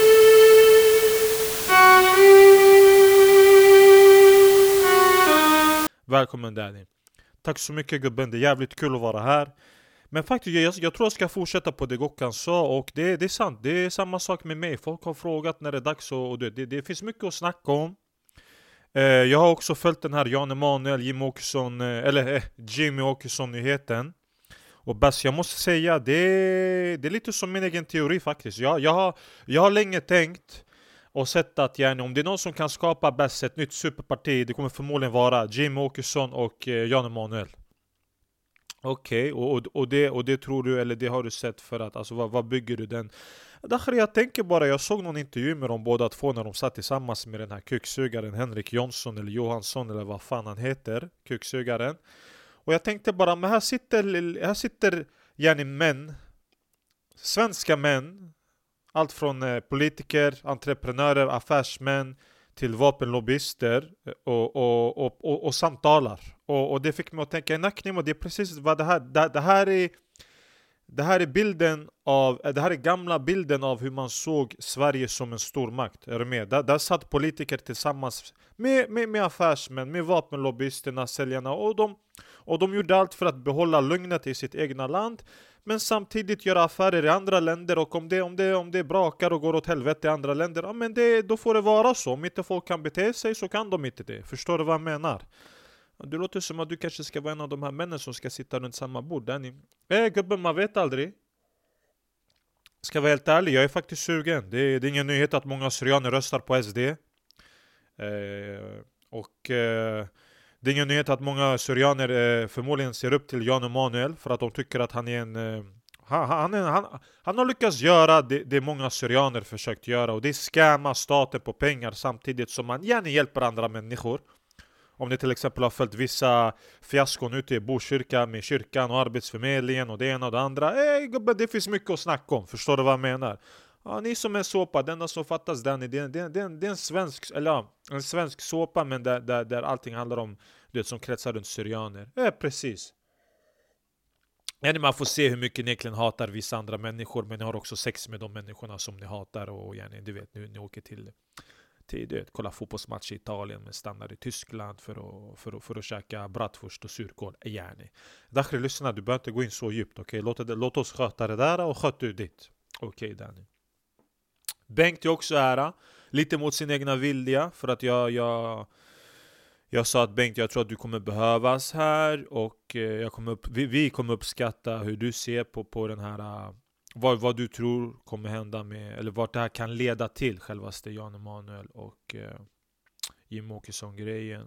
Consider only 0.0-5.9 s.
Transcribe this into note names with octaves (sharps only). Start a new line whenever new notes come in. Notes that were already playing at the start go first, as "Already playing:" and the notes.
Already playing: A4
F#4
G4
G4
F#4
D#4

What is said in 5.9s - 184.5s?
Välkommen Danny. Tack så mycket gubben, det är jävligt kul att vara här. Men faktiskt, jag, jag tror jag ska fortsätta på det Gokkan sa och det, det är sant, det är samma sak med mig. Folk har frågat när det är dags och, och det, det, det finns mycket att snacka om. Eh, Jag har också följt den här Jan Emanuel, Jim Åkesson, eh, eller eh, Jimmy Åkesson-nyheten och Bas, jag måste säga, det, det är lite som min egen teori faktiskt. Jag, jag, har, jag har länge tänkt och sett att yani, om det är någon som kan skapa bäst ett nytt superparti Det kommer förmodligen vara Jim Åkesson och eh, Jan Emanuel. Okej, okay, och, och, det, och det tror du, eller det har du sett för att, alltså vad, vad bygger du den? Dakhri, jag tänker bara, jag såg någon intervju med dem båda två när de satt tillsammans med den här kuksugaren Henrik Jonsson eller Johansson eller vad fan han heter, kuksugaren Och jag tänkte bara, men här sitter, här sitter yani män Svenska män allt från eh, politiker, entreprenörer, affärsmän till vapenlobbyister och, och, och, och, och samtalar. Och, och det fick mig att tänka, Naknimo, det är precis vad det här, det, det här är det här är bilden av, det här är gamla bilden av hur man såg Sverige som en stormakt. Är du med? Där, där satt politiker tillsammans med, med, med affärsmän, med vapenlobbyisterna, säljarna och de, och de gjorde allt för att behålla lugnet i sitt egna land men samtidigt göra affärer i andra länder och om det, om det, om det brakar och går åt helvete i andra länder, ja men det, då får det vara så. Om inte folk kan bete sig så kan de inte det. Förstår du vad jag menar? Det låter som att du kanske ska vara en av de här männen som ska sitta runt samma bord, Danny. Eh gubben, man vet aldrig. Ska vara helt ärlig, jag är faktiskt sugen. Det är, det är ingen nyhet att många syrianer röstar på SD. Eh, och eh, det är ingen nyhet att många syrianer eh, förmodligen ser upp till Jan Emanuel för att de tycker att han är en... Eh, han, han, han, han, har lyckats göra det, det många syrianer försökt göra och det är skämma staten på pengar samtidigt som man gärna hjälper andra människor. Om ni till exempel har följt vissa fiaskon ute i Botkyrka med kyrkan och arbetsförmedlingen och det ena och det andra. Eh, Ey gubben, det finns mycket att snacka om, förstår du vad jag menar? Ja, ni som är såpa, det enda som fattas Danny, det, det, det, det är en svensk, eller ja, en svensk såpa men där, där, där allting handlar om det som kretsar runt syrianer. Ja, precis. Ja, man får se hur mycket ni egentligen hatar vissa andra människor men ni har också sex med de människorna som ni hatar och ja, du vet, nu, ni åker till till du vet, kolla fotbollsmatch i Italien men stannar i Tyskland för att, för att, för att käka bratwurst och surkål. Yani. Dakhri lyssna, du behöver inte gå in så djupt. Okay? Låt, låt oss sköta det där och sköt du ditt. Okej okay, Danny. Bengt är också här, lite mot sin egna vilja för att jag, jag jag sa att Bengt, jag tror att du kommer behövas här och eh, jag kommer upp, vi, vi kommer uppskatta hur du ser på, på den här eh, vad, vad du tror kommer hända med, eller vart det här kan leda till självaste Jan Emanuel och eh, Jim Åkesson-grejen.